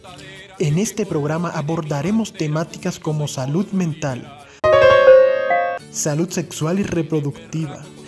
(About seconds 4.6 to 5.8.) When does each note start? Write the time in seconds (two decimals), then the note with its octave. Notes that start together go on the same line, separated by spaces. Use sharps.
4.64 F#4 D#5
4.73 C#5
4.82 C5
4.90 C#5
5.07 C5
5.50 F5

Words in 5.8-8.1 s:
salud sexual y reproductiva,